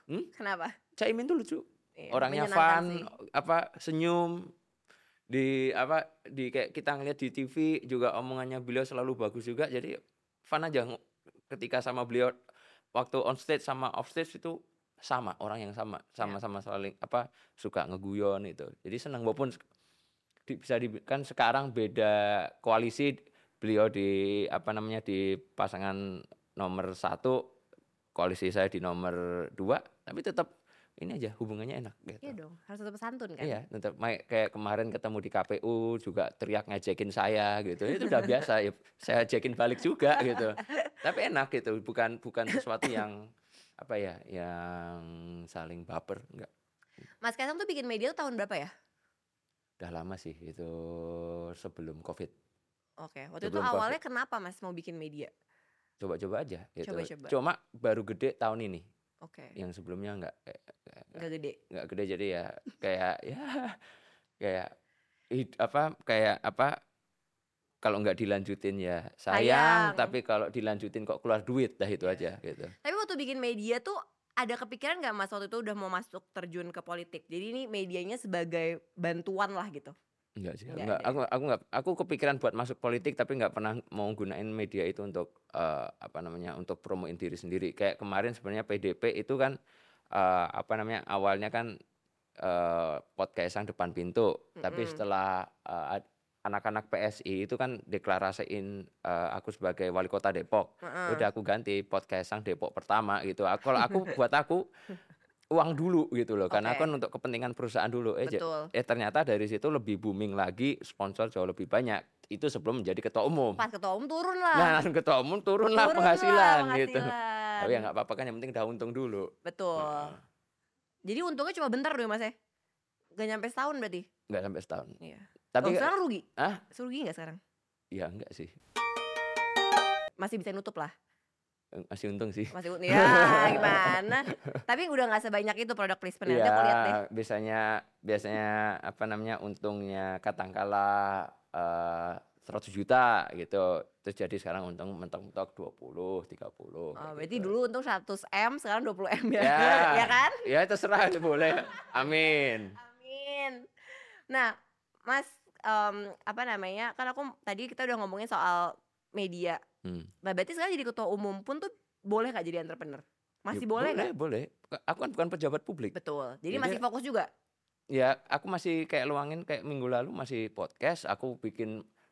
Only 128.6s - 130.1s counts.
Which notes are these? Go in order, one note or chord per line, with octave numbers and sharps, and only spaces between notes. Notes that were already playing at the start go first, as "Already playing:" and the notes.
A#4 D6
D#5
A#4
A#4
G4 A#5
G#5
D#5 G5